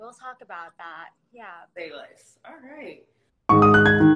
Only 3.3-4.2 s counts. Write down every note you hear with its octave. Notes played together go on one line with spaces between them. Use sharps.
G#2 D#3 G#3 C#6
D#6
F#6
G#6
D#3